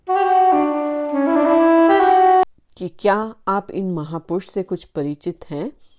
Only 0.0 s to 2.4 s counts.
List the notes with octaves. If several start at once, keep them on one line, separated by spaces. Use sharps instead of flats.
F#4
G4
F#4
D4
C#4
E4
D4
E4
G4
F#4